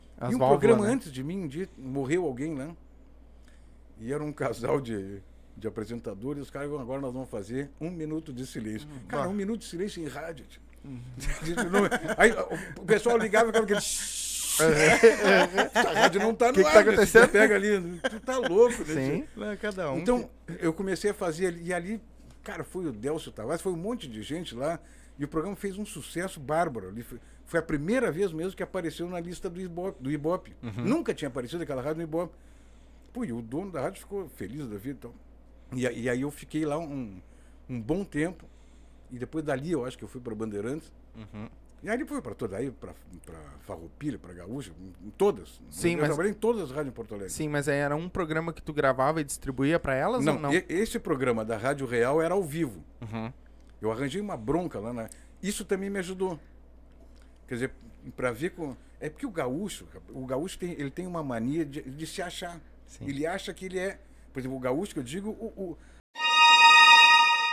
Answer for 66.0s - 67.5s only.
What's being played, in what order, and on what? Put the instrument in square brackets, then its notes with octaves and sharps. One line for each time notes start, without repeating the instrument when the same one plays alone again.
[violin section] A#5 D#6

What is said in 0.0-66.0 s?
As e um válvulas, programa né? antes de mim, um dia morreu alguém lá. E era um casal de, de apresentadores. Os caras, agora nós vamos fazer um minuto de silêncio. Hum, Cara, um minuto de silêncio em rádio. tio. Não- Aí o- pessoal ligava e ficava aquele. A rádio não tá no Que que ar. tá né? acontecendo? Você pega ali, tu tá louco, né? Sim. cada um. Então, eu comecei a fazer ali, e ali, cara, foi o Delcio Tavares, foi um monte de gente lá, e o programa fez um sucesso bárbaro. Ali foi, foi a primeira vez mesmo que apareceu na lista do Ibope. Do Ibope. Nunca tinha aparecido aquela rádio no Ibope. Pô, e o dono da rádio ficou feliz da vida. Então. E, e aí eu fiquei lá um, um bom tempo, e depois dali eu acho que eu fui para Bandeirantes. Uhum. E aí depois para toda aí, para Farroupilha, para Gaúcha, em todas. Sim, eu mas- trabalhei em todas as rádios em Porto Alegre. Sim, mas era um programa que tu gravava e distribuía pra elas Não, ou não? esse programa da Rádio Real era ao vivo. Uhum. Eu arranjei uma bronca lá na. Isso também me ajudou. Quer dizer, para ver com. É porque o gaúcho, o gaúcho tem, ele tem uma mania de, de se achar. Sim. Ele acha que ele é. Por exemplo, o gaúcho que eu digo, o, o,